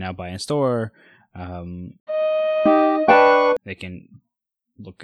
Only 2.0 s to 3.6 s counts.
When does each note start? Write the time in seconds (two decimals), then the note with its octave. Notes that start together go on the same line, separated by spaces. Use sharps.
2.11 D#5
2.65 D#4 G4
3.08 D4 B4 G5 A5 C#6 F#6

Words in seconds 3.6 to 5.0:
they can look